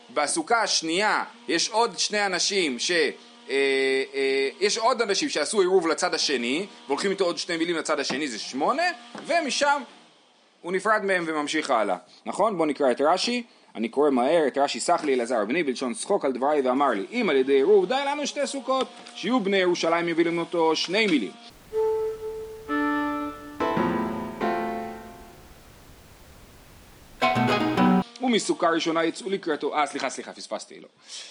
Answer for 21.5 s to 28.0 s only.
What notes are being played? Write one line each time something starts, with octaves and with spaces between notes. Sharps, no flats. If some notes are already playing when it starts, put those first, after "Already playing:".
A4
D4 A4
C4 E4 A4 B4 C5
E2 A2 F3 F#3
A3 C4 F4 F#4
C5 E5 F#5 G#5 C6
B2 A3
F#4 G#4 B4 D#5 G#5
D#4
F#3 B3 G4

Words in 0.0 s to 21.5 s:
בסוכה השנייה יש עוד שני אנשים ש... אה, יש עוד אנשים שעשו עירוב לצד השני, והולכים איתו עוד שתי מילים לצד השני, זה שמונה, ומשם הוא נפרד מהם וממשיך הלאה, נכון? בואו נקרא את רש"י, אני קורא מהר את רש"י סח לי אלעזר בני בלשון צחוק על דבריי ואמר לי אם על ידי עירוב די לנו שתי סוכות. שיהיו בני ירושלים יביאו אותו שני מילים.